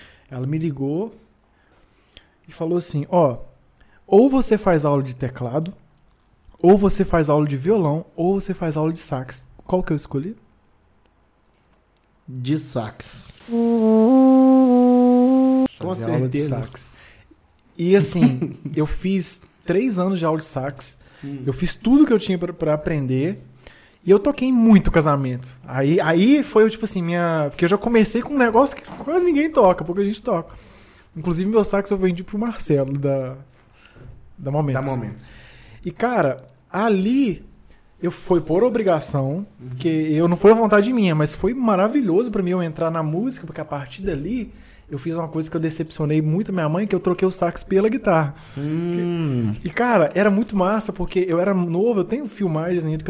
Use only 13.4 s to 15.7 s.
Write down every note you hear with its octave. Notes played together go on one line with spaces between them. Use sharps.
A#3
A3
C4
B3
C4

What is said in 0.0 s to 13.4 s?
Ela me ligou e falou assim, ó, ou você faz aula de teclado, ou você faz aula de violão, ou você faz aula de sax. Qual que eu escolhi? De sax.